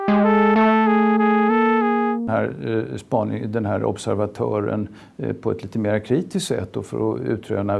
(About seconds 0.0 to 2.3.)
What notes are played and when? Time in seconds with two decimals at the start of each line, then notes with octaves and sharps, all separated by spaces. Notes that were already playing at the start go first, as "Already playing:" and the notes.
Already playing: G4
0.08 G#3
0.24 A4
0.56 A3 A4
0.87 G#4
1.19 G#4
1.50 A#3 A4
1.82 G#4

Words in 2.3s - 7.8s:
här, eh, spaning, den här observatören eh, på ett lite mer kritiskt sätt för att utröna,